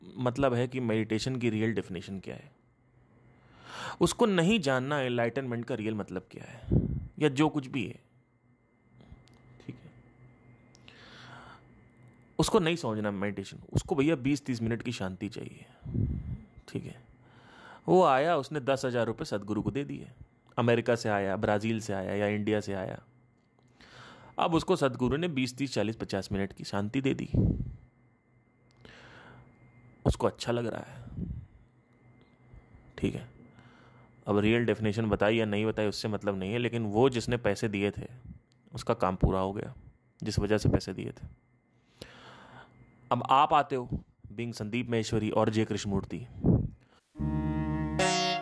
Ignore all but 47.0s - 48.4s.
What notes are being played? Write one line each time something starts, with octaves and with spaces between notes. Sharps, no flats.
D2 D#3
F#3 F5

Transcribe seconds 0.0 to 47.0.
मतलब है कि मेडिटेशन की रियल डेफिनेशन क्या है। उसको नहीं जानना एनलाइटनमेंट का रियल मतलब क्या है, या जो कुछ भी है। ठीक है? उसको नहीं समझना मेडिटेशन उसको भैया बीस तीस मिनट की शांति चाहिए। ठीक है? वो आया, उसने दस हज़ार रुपये सदगुरु को दे दिए। अमेरिका से आया, ब्राज़ील से आया, या इंडिया से आया। अब उसको सदगुरु ने बीस, तीस, चालीस, पचास मिनट की शांति दे दी। उसको अच्छा लग रहा है। ठीक है। अब रियल डेफिनेशन बताई या नहीं बताई उससे मतलब नहीं है, लेकिन वो जिसने पैसे दिए थे, उसका काम पूरा हो गया, जिस वजह से पैसे दिए थे। अब आप आते हो बिंग संदीप महेश्वरी और जय कृष्णमूर्ति